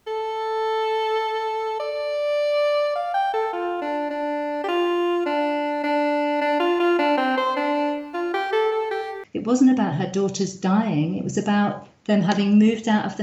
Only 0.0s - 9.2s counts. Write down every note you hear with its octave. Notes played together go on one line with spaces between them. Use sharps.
A4
D5
F5
G5
A4
F4
D4
D4
G4
F4
D4
D4
D4
F4
F4
D4
C4
C5
D4
F4
G4
A4
A4
G4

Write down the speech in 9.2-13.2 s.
It wasn't about her daughters dying, it was about them having moved out of the